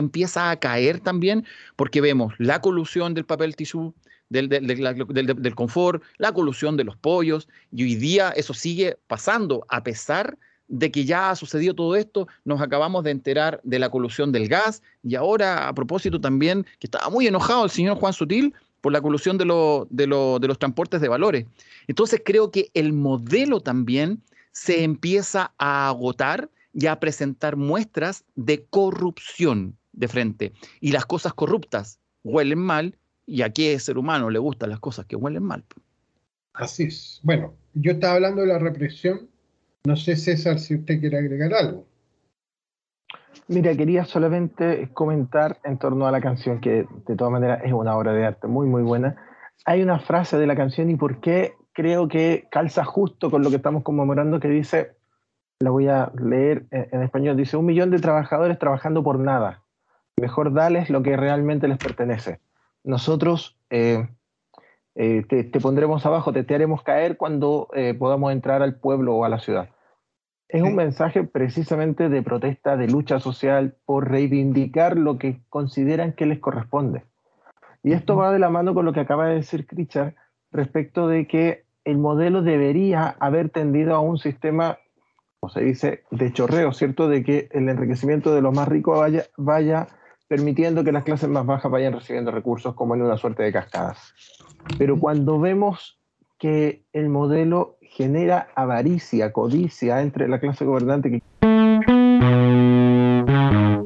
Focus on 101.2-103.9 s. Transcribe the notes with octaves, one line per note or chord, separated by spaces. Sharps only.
A3
B3
B2
C#3
G#2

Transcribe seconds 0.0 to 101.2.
empieza a caer también porque vemos la colusión del papel tisú, del, del, confort, la colusión de los pollos, y hoy día eso sigue pasando, a pesar de que ya ha sucedido todo esto, nos acabamos de enterar de la colusión del gas, y ahora a propósito también, que estaba muy enojado el señor Juan Sutil, por la colusión de, de, los transportes de valores. Entonces creo que el modelo también se empieza a agotar y a presentar muestras de corrupción de frente. Y las cosas corruptas huelen mal, y a qué ser humano le gustan las cosas que huelen mal. Así es. Bueno, yo estaba hablando de la represión. No sé, César, si usted quiere agregar algo. Mira, quería solamente comentar en torno a la canción, que de todas maneras es una obra de arte muy, muy buena. Hay una frase de la canción y por qué creo que calza justo con lo que estamos conmemorando, que dice, la voy a leer en, español, dice, un millón de trabajadores trabajando por nada. Mejor dales lo que realmente les pertenece. Nosotros eh, eh, te, pondremos abajo, te, te haremos caer cuando eh, podamos entrar al pueblo o a la ciudad. Es un mensaje precisamente de protesta, de lucha social, por reivindicar lo que consideran que les corresponde. Y esto va de la mano con lo que acaba de decir Critchard respecto de que el modelo debería haber tendido a un sistema, como se dice, de chorreo, ¿cierto? De que el enriquecimiento de los más ricos vaya, vaya permitiendo que las clases más bajas vayan recibiendo recursos como en una suerte de cascadas. Pero cuando vemos que el modelo genera avaricia, codicia entre la clase gobernante que